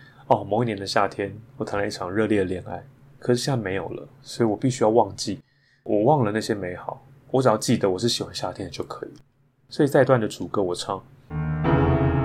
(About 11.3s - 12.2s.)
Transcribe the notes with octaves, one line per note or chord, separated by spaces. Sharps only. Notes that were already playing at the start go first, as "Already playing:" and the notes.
Already playing: D#2 D3
F1 E2 C#3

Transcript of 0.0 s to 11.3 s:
哦，某一年的夏天，我谈了一场热烈的恋爱，可是现在没有了，所以我必须要忘记，我忘了那些美好，我只要记得我是喜欢夏天的就可以。所以这一段的主歌我唱，